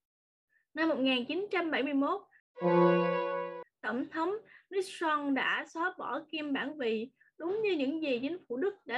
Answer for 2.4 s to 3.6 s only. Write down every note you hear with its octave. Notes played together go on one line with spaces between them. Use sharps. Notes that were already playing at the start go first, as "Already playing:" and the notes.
F3 B4 C#5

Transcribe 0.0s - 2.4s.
Năm 1971,